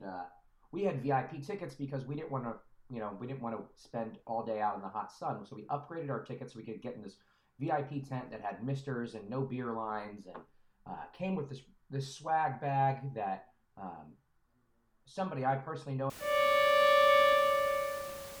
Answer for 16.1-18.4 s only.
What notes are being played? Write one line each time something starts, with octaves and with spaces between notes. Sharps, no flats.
C#5 D5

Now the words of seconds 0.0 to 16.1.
uh, we had VIP tickets because we didn't want to, you know, we didn't want to spend all day out in the hot sun. So we upgraded our tickets so we could get in this VIP tent that had misters and no beer lines, and uh, came with this this swag bag that um, somebody I personally know